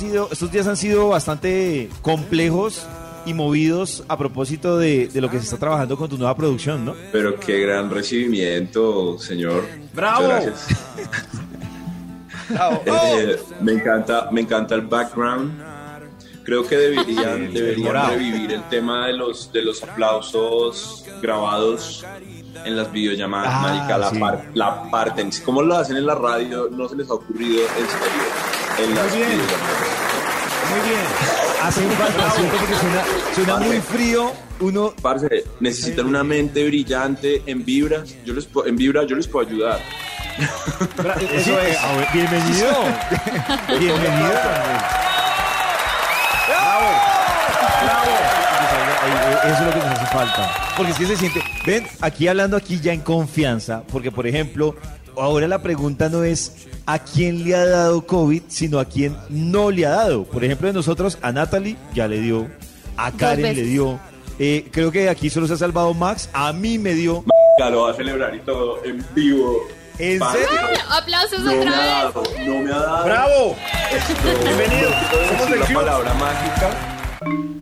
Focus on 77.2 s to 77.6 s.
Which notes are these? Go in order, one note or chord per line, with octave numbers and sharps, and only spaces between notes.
E3 D4 D#4